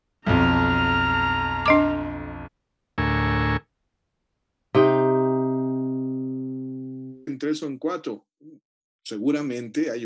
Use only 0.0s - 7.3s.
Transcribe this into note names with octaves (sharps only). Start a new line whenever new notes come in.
B1 F2 A#5 F6
D4 D#5 D6
D2 A2 A#4 G#5 C#6 E6
C3 D#4 G5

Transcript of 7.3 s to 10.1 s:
en tres o en cuatro. Seguramente hay